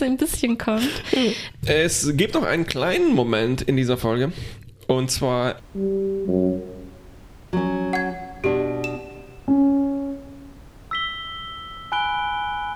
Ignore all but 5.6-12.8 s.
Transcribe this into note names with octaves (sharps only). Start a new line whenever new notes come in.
G3
F#2
F#3 C#4
F#5 G#6
B2 D4 G4
E7
C#4
E6 B6 G7
G#5 B5 F#6 D7 G7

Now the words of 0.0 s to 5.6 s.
ein bisschen kommt. Es gibt noch einen kleinen Moment in dieser Folge. Und zwar